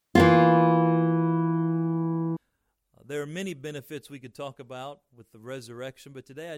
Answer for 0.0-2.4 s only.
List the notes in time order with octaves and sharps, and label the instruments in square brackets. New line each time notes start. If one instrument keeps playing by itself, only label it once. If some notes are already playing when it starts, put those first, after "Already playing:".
[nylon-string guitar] E3 A#3 F4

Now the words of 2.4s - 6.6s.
Uh, there are many benefits we could talk about with the resurrection, but today I